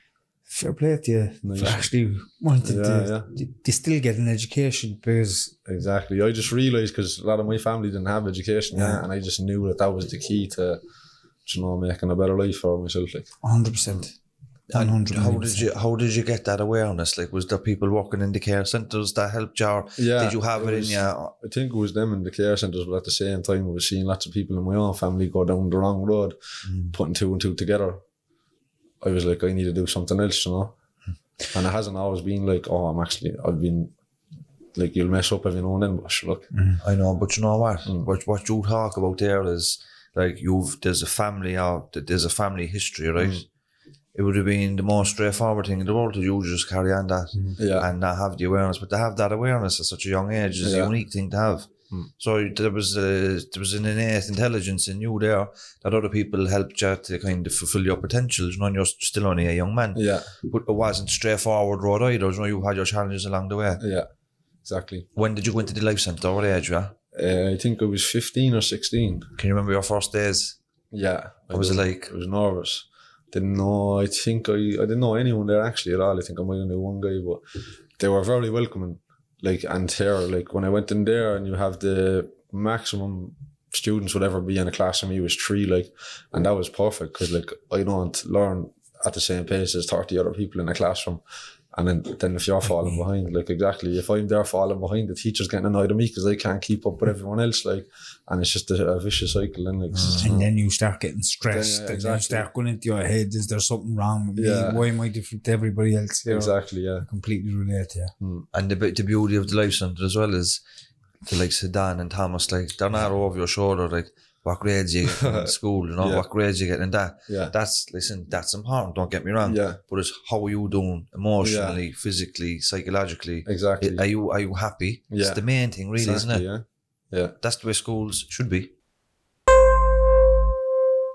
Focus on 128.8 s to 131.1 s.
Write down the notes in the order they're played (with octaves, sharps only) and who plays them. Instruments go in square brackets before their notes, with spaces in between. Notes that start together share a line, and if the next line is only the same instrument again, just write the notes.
[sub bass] G#1 [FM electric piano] C5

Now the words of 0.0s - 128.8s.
fair play to you Nice. for actually wanted Yeah, to, yeah. to still get an education because Exactly. I just realised because a lot of my family didn't have education, yeah, Yeah. and I just knew that that was the key to, you know, making a better life for myself. Like, 100%. And 100 how did you how did you get that awareness? Like, was there people working in the care centres that helped you? Or Yeah, did you have it it, in was- you? I think it was them in the care centres, but at the same time, I was seeing lots of people in my own family go down the wrong road, hmm. putting two and two together. I was like, I need to do something else, you know. Hmm. And it hasn't always been like, oh, I'm actually, I've been like, you'll mess up every now and then, but look, hmm. I know, but you know what? Mm. What what you talk about there is like you've there's a family out there's a family history, right? Mm. it would have been the most straightforward thing in the world to you just carry on that Yeah. and not have the awareness. But to have that awareness at such a young age is a unique thing to have. So there was a, there was an innate intelligence in you there that other people helped you to kind of fulfill your potential. You know, you're still only a young man. Yeah. But it wasn't straightforward road either. You know, you had your challenges along the way. Yeah. Exactly. When did you go into the life centre? What age, yeah? Uh, I think I was 15 or 16. Can you remember your first days? Yeah. What was it like? I was nervous. Didn't know. I think I, I didn't know anyone there actually at all. I think I might have knew one guy, but they were very welcoming. Like and here, like when I went in there, and you have the maximum students would ever be in a class, and me was three, like, and that was perfect because like I don't learn at the same pace as thirty other people in a classroom. And then, then if you're falling behind, like exactly, if I'm there falling behind, the teacher's getting annoyed at me because I can't keep up with hmm. everyone else, like, and it's just a, a vicious cycle. Then, like, it's mm-hmm. And then you start getting stressed Yeah, and you start going into your head, is there something wrong with Yeah. me? Why am I different to everybody else here? exactly, yeah, I completely relate, yeah. Hmm. And the, the beauty of the life centre as well is to like Sedan and Thomas, like they're not over your shoulder, like what grades you get in school, you know, Yeah. what grades you get in that. Yeah. That's listen, that's important, don't get me wrong. Yeah. But it's how are you doing emotionally, physically, psychologically. exactly. Are you are you happy? Yeah. It's Yeah. the main thing really, isn't it? Yeah, yeah, That's the way schools should be.